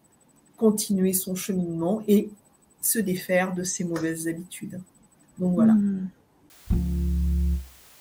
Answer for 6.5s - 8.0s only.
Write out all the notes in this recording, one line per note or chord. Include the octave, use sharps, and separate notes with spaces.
C#2 F3